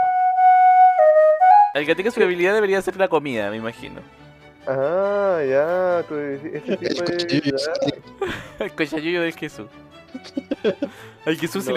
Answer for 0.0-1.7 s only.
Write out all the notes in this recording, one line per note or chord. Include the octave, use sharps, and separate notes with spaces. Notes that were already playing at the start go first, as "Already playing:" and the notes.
Already playing: F#5
F#5
D#5
D#5
F#5
G#5